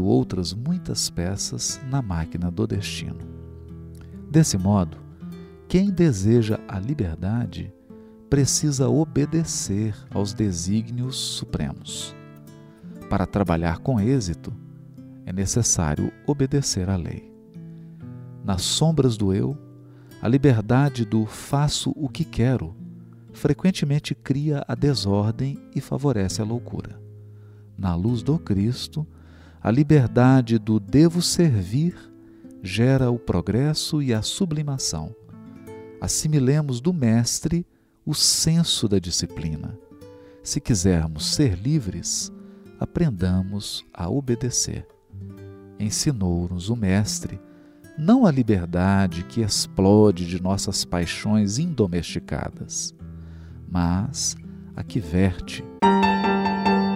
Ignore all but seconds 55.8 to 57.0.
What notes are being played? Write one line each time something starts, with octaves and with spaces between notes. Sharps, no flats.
G3 A#5
A5
G3 A5
A5
G3 A5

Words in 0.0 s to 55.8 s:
outras muitas peças na máquina do destino. Desse modo, quem deseja a liberdade precisa obedecer aos desígnios supremos. Para trabalhar com êxito, é necessário obedecer à lei. Nas sombras do eu, a liberdade do faço o que quero frequentemente cria a desordem e favorece a loucura. Na luz do Cristo, a liberdade do devo servir gera o progresso e a sublimação. Assimilemos do Mestre o senso da disciplina. Se quisermos ser livres, aprendamos a obedecer. Ensinou-nos o Mestre não a liberdade que explode de nossas paixões indomesticadas, mas a que verte,